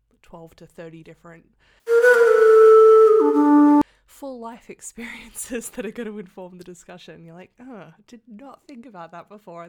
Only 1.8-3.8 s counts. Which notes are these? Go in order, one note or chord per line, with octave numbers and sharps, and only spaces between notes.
A#4
B4
A#4
A4
G#4
D4
D4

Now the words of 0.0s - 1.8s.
12 to 30 different